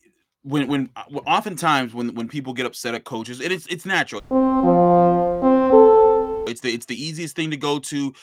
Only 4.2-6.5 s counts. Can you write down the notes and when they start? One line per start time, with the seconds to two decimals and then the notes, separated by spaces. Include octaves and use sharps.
4.31 C4
4.63 F3
5.42 C4
5.72 A4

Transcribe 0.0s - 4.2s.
when when uh, oftentimes when when people get upset at coaches, it is it's natural.